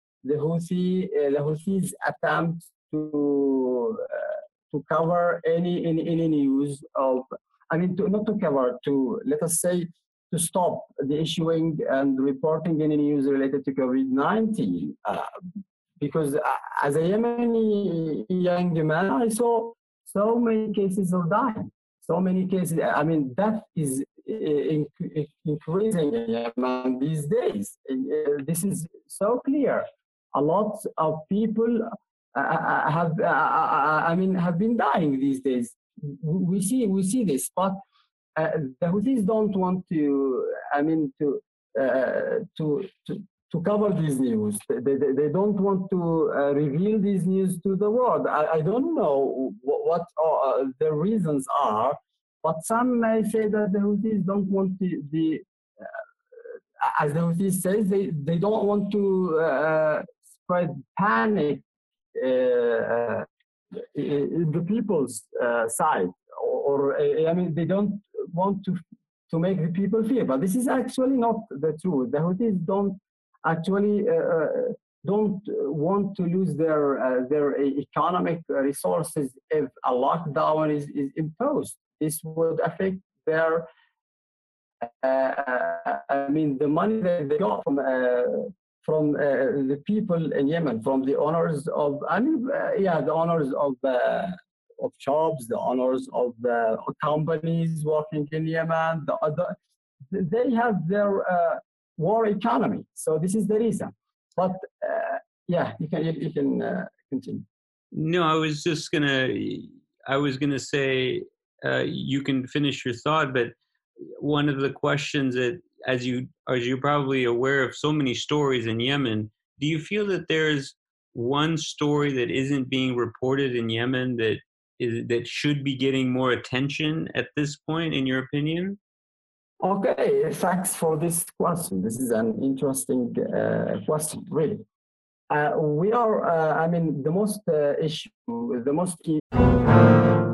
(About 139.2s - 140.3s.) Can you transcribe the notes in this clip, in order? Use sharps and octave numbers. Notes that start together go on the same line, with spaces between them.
F1 B1 B3
A2 D3 D#3 F3 A3 A#3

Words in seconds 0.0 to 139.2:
the Houthi, the Houthis' attempt to to cover any, any any news of I mean to, not to cover to let us say to stop the issuing and reporting any news related to COVID nineteen. Uh, because uh, as a Yemeni young man, I saw so many cases of dying, so many cases. I mean, death is uh, increasing in Yemen these days. Uh, this is so clear. A lot of people have, I mean, have been dying these days. We see, we see this, but uh, the Houthis don't want to. I mean, to uh, to, to to cover these news. They, they, they don't want to uh, reveal these news to the world. I, I don't know what, what uh, the reasons are, but some may say that the Houthis don't want to, the, uh, as the Houthis say, they, they don't want to uh, spread panic uh, uh, in the people's side. Or, or, I mean, they don't want to to make the people fear. But this is actually not the truth. The Houthis don't actually uh, uh, don't want to lose their uh, their economic resources if a lockdown is, is imposed. This would affect their I mean the money that they got from from uh, the people in Yemen, from the owners of, I mean, uh, yeah, the owners of uh, of jobs, the owners of companies working in Yemen. The, the, they have their war economy. So this is the reason. But uh, yeah, you can you, can uh, continue. No, I was just gonna. I was gonna say uh, you can finish your thought, but one of the questions that, as you as you're probably aware of, so many stories in Yemen. Do you feel that there's one story that isn't being reported in Yemen that is that should be getting more attention at this point, in your opinion? Okay, thanks for this question. This is an interesting uh, question, really. Uh, we are, uh, I mean, the most uh, issue, the most